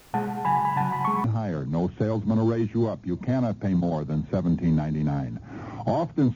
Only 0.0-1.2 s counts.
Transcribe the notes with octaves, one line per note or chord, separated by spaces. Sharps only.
B2 G#3 F#5 A5
C#3 F#3 G#5 B5
B5
C#3 F#3 F#5 A5
B5
G#3 C#6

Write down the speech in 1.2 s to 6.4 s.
higher. No salesman will raise you up. You cannot pay more than $17.99. Often